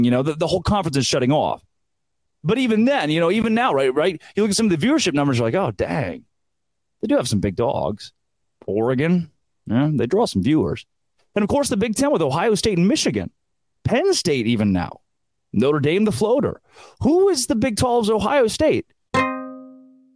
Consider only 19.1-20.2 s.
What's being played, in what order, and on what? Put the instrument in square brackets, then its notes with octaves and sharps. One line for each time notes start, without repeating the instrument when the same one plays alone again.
[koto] C4 C5 D#5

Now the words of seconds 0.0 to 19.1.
You know, the, the whole conference is shutting off. But even then, you know, even now, right, right, you look at some of the viewership numbers, you're like, oh, dang, they do have some big dogs. Oregon, yeah, they draw some viewers. And of course, the Big Ten with Ohio State and Michigan, Penn State, even now, Notre Dame, the floater. Who is the Big 12's Ohio State?